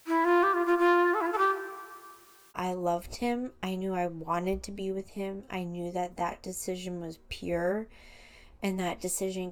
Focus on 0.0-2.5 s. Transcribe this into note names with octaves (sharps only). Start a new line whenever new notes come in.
E4
F4
G4
F4
F4
F4
A4
E4
F4
A4
G4